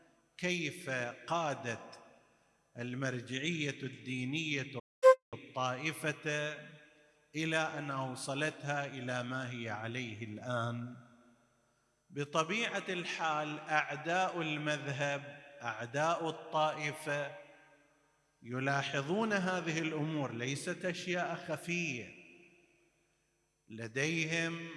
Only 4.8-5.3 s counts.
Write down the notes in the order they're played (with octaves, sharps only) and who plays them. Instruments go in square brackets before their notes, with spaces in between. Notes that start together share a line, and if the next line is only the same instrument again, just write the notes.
[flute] C5